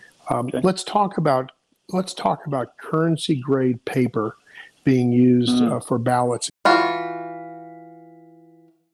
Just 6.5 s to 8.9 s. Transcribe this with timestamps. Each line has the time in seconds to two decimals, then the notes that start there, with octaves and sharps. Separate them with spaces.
6.65 E3 F4 F#4